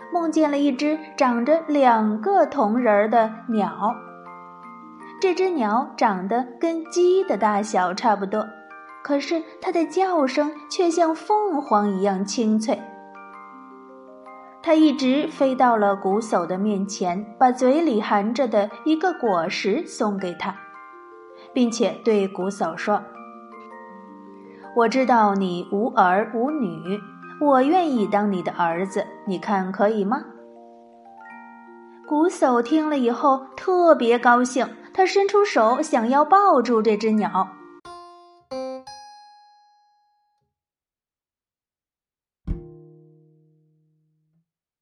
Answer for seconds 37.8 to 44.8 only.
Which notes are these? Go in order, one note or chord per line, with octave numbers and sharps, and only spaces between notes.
F4
C4
G#5
D#3 F4